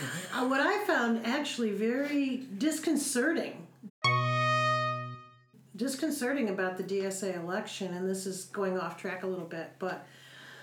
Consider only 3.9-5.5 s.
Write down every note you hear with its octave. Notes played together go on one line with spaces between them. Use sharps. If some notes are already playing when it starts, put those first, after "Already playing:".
B2 D#5 C#6